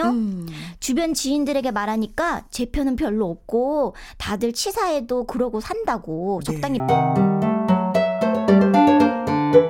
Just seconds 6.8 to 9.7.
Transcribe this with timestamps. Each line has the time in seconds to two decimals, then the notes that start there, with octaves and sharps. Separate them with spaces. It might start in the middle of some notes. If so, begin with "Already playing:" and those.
Already playing: C3
6.88 D#3 F#5
7.16 G3
7.42 A3
7.68 F#3
7.94 F#3 E5
8.21 A3 C5
8.35 C#5
8.48 G3 D5
8.61 C5
8.74 D4 F5
8.87 C#5
9.00 A#3 C5
9.27 D3
9.53 E3 B4